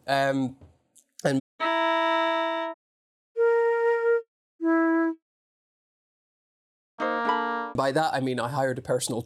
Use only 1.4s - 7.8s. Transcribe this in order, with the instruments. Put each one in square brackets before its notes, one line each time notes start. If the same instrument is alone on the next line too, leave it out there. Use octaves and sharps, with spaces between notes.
[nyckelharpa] E4 A#5
[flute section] A#4
E4
[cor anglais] A#3 [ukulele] D#4 C5
[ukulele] D4 A4 B5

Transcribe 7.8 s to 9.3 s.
by that, I mean I hired a personal